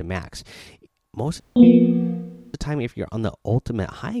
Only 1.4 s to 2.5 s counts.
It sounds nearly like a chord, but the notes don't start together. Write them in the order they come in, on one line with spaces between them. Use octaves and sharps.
B3 A#3 F3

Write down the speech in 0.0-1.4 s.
to max. Most